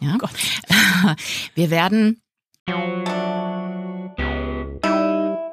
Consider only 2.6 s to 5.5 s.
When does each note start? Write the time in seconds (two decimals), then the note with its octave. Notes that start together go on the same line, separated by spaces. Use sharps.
2.68 F3 F#3 F#4
3.06 A3 D4
4.18 C#2 B3 G4
4.83 G3 D#4 E4